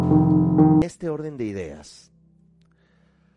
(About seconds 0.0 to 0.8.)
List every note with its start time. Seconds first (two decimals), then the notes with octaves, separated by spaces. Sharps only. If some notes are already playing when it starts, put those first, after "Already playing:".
Already playing: F1
0.11 D#3
0.58 D#3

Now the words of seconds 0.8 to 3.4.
este orden de ideas,